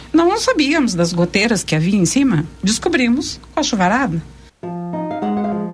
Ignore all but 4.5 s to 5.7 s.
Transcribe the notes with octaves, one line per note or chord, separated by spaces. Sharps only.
F3
D#4
F5
G#3 F#5
F#5
F5
F3